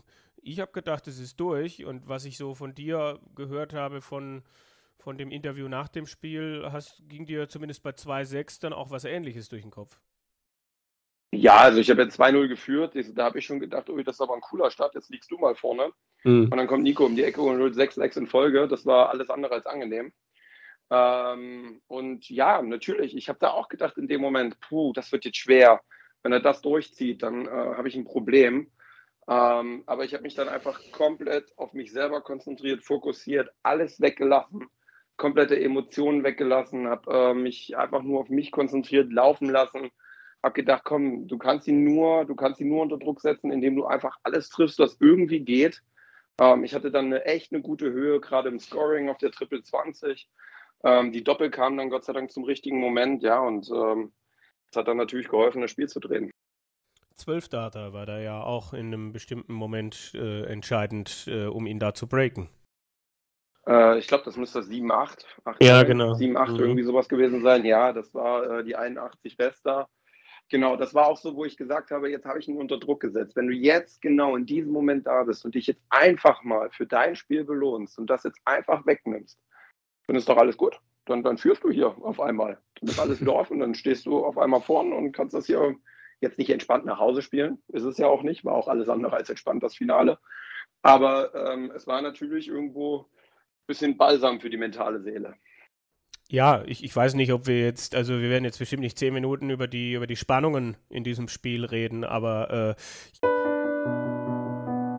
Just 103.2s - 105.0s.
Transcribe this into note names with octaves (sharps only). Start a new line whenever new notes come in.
D4 B4
D4
D4
B2
B2
B2
B2
B3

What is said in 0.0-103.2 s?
Ich habe gedacht, es ist durch. Und was ich so von dir gehört habe von, von dem Interview nach dem Spiel, hast, ging dir zumindest bei 2-6 dann auch was Ähnliches durch den Kopf. Ja, also ich habe jetzt 2-0 geführt. Da habe ich schon gedacht, oh, das ist aber ein cooler Start. Jetzt liegst du mal vorne. Mhm. Und dann kommt Nico um die Ecke und holt 6-6 in Folge. Das war alles andere als angenehm. Ähm, und ja, natürlich, ich habe da auch gedacht in dem Moment, puh, das wird jetzt schwer. Wenn er das durchzieht, dann äh, habe ich ein Problem. Ähm, aber ich habe mich dann einfach komplett auf mich selber konzentriert, fokussiert, alles weggelassen, komplette Emotionen weggelassen, habe äh, mich einfach nur auf mich konzentriert, laufen lassen, habe gedacht, komm, du kannst ihn nur, du kannst ihn nur unter Druck setzen, indem du einfach alles triffst, was irgendwie geht. Ähm, ich hatte dann eine echt eine gute Höhe, gerade im Scoring auf der Triple 20. Ähm, die Doppel kamen dann Gott sei Dank zum richtigen Moment, ja, und ähm, das hat dann natürlich geholfen, das Spiel zu drehen. Zwölf Data war da ja auch in einem bestimmten Moment äh, entscheidend, äh, um ihn da zu breaken. Äh, ich glaube, das müsste 7-8. Ja, genau. 7-8 mhm. irgendwie sowas gewesen sein. Ja, das war äh, die 81 Bester. Genau, das war auch so, wo ich gesagt habe, jetzt habe ich ihn unter Druck gesetzt. Wenn du jetzt genau in diesem Moment da bist und dich jetzt einfach mal für dein Spiel belohnst und das jetzt einfach wegnimmst, dann ist doch alles gut. Dann, dann führst du hier auf einmal. Dann ist alles wieder offen, dann stehst du auf einmal vorne und kannst das hier jetzt nicht entspannt nach Hause spielen. Ist es ja auch nicht, war auch alles andere als entspannt das Finale. Aber ähm, es war natürlich irgendwo ein bisschen Balsam für die mentale Seele. Ja, ich, ich weiß nicht, ob wir jetzt, also wir werden jetzt bestimmt nicht zehn Minuten über die, über die Spannungen in diesem Spiel reden, aber äh,